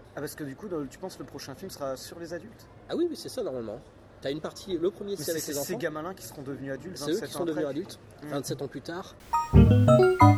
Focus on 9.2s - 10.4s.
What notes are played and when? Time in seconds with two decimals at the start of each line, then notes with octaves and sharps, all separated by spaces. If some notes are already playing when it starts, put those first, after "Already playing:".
9.33 A#5 D#6
9.53 C#2 G#2 D3 G3 A3 A#3
9.66 G#2 B3
9.87 C3 A#3 D#5 E6
9.99 F#4 F6
10.19 G#2 D4 F#5 B5 D#6 C7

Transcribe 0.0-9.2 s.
Ah, parce que du coup, tu penses que le prochain film sera sur les adultes? Ah oui, oui, c'est ça normalement. T'as une partie, le premier c'est c'est avec les ces enfants. gamins-là qui seront devenus adultes C'est eux 27 qui sont devenus adultes, Mm. 27 ans plus tard.